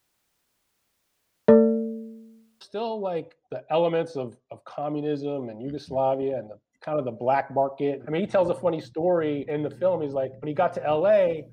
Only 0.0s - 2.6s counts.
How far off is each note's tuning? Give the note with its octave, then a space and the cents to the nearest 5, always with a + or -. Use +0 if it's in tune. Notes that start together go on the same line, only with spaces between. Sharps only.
A3 +30 A4 +40 D5 +0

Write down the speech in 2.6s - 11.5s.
still like the elements of of communism and Yugoslavia and the kind of the black market. I mean, he tells a funny story in the film. He's like, when he got to LA,